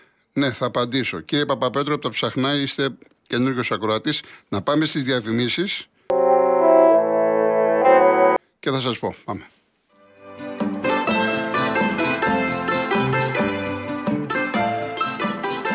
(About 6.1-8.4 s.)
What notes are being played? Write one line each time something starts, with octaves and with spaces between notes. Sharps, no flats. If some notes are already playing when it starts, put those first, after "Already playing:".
Already playing: C3 F#3 C4
G4
E4
A2 E3 A3
A2 F#3 B3 C4